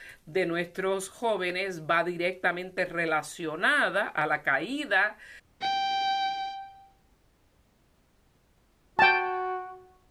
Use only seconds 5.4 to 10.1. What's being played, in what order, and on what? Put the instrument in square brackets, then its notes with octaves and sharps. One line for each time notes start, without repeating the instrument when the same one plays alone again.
[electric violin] G5
[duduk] F#4 [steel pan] G5 A5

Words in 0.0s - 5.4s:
de nuestros jóvenes va directamente relacionada a la caída